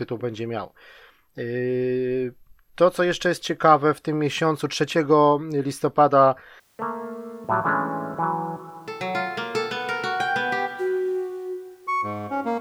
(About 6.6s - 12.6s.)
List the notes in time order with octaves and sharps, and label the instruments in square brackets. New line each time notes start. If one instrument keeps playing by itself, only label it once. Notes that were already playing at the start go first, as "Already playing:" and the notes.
[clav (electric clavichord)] A3 A#3
A2 F#3 G3
E3 G#3 A3 C#4 D4
E3 F#3
[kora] A4
F#3
F4
A#3
A4
B3
A#4
F#4
G5
B3
G4
[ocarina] F#4
[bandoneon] C#6
G#2
C#4
A#3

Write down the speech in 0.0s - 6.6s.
tytuł będzie miał. Yy, to, co jeszcze jest ciekawe, w tym miesiącu 3 listopada